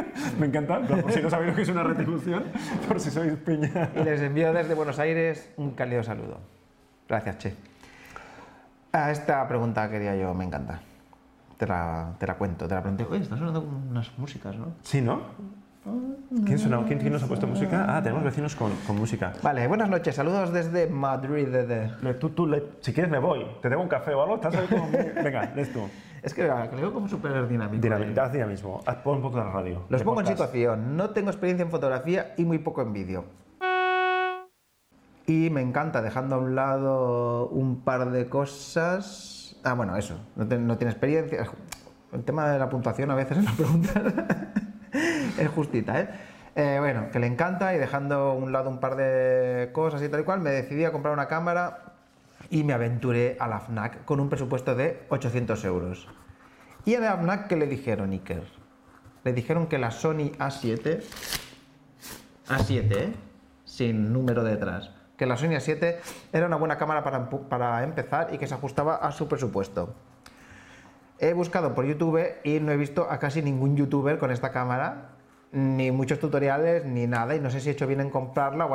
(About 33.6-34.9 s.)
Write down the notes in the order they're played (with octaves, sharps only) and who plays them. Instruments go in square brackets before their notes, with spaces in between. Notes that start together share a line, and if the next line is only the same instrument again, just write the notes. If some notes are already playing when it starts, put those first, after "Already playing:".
[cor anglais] F#4